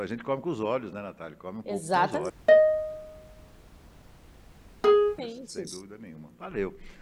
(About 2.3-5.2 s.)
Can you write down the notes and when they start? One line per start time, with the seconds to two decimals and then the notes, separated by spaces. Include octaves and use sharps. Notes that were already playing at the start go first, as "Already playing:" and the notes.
2.48 D#5
4.84 G#4